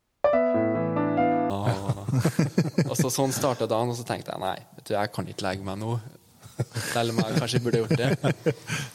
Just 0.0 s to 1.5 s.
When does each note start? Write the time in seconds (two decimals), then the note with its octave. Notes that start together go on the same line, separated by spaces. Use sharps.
0.24 D5
0.33 B3 E5
0.54 A2
0.75 E3
0.96 D4
1.17 B3 F5